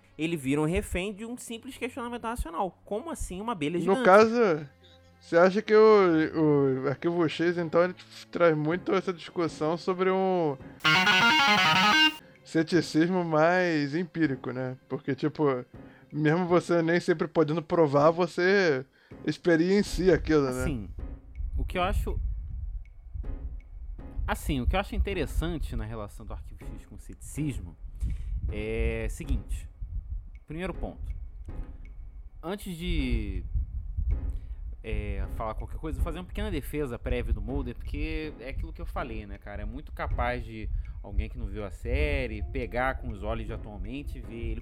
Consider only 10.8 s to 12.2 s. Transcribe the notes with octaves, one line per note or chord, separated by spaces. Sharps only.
D#3
F#3
G#3
F#3
A#3
D#4
C#4
G#3
F#3
D#3
F#3
G#3
D#4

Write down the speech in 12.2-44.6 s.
ceticismo mais empírico, né? Porque, tipo, mesmo você nem sempre podendo provar, você experiencia aquilo, né? Assim, o que eu acho... Assim, o que eu acho interessante na relação do Arquivo X com o ceticismo é o seguinte. Primeiro ponto. Antes de é, falar qualquer coisa, vou fazer uma pequena defesa prévia do Mulder, porque é aquilo que eu falei, né, cara? É muito capaz de alguém que não viu a série pegar com os olhos de atualmente e ver ele